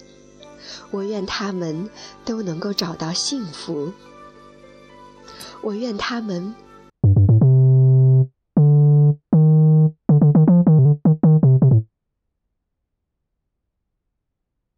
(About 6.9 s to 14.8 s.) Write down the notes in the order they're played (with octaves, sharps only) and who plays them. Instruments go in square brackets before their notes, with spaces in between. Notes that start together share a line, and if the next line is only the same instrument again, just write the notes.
[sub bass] G2
G2
A2
C3
D3
D#3
D3
D3
D#3
F3
D#3
C3
D3
D#3
D#3
C3
C3
A2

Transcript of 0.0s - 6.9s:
我愿他们都能够找到幸福，我愿他们